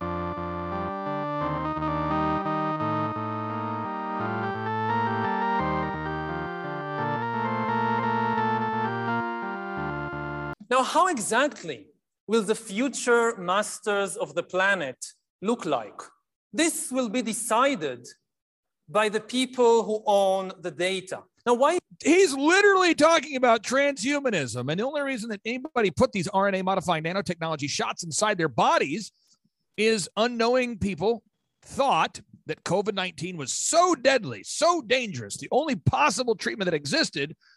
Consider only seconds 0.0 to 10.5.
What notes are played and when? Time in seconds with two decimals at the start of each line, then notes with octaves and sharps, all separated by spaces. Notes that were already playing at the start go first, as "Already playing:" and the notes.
0.01 F2 D4
0.37 F2
0.72 G3
1.06 D3
1.41 D#2 C4
1.65 D#4
1.76 D#2
1.82 D#4
1.88 D4
2.10 G3 D#4
2.45 D#3 D#4
2.80 A2 D#4
3.16 A2
3.50 A#3
3.85 G3
4.19 A2 F4
4.43 G4
4.55 A2
4.66 A4
4.89 A#3 A#4
5.07 G4
5.24 G3 A4
5.41 A#4
5.59 D#2 C5
5.82 A#4
5.93 D#2
6.05 G4
6.29 F3
6.64 D3
6.98 A#2 A4
7.22 A#4
7.34 A3
7.44 C5
7.68 A#2 A#4
7.98 C5
8.03 A3 A#4
8.37 A#2 A4
8.61 A4
8.73 A#2
8.84 G4
9.07 A#3 F4
9.42 G3
9.77 D2
10.12 D2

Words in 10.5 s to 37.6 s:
Now, how exactly will the future masters of the planet look like? This will be decided by the people who own the data. Now, why? He's literally talking about transhumanism. And the only reason that anybody put these RNA modifying nanotechnology shots inside their bodies is unknowing people thought that COVID 19 was so deadly, so dangerous. The only possible treatment that existed